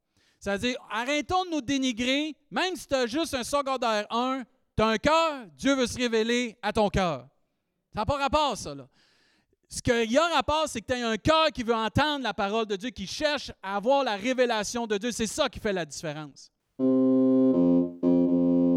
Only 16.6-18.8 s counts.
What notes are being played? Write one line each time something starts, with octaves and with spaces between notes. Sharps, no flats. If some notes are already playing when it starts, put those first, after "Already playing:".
C3
F2
F2
F2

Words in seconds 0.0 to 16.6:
C'est-à-dire, arrêtons de nous dénigrer, même si tu as juste un secondaire 1, tu as un cœur, Dieu veut se révéler à ton cœur. Ça n'a pas rapport, ça. Là. Ce qu'il y a rapport, c'est que tu as un cœur qui veut entendre la parole de Dieu, qui cherche à avoir la révélation de Dieu. C'est ça qui fait la différence.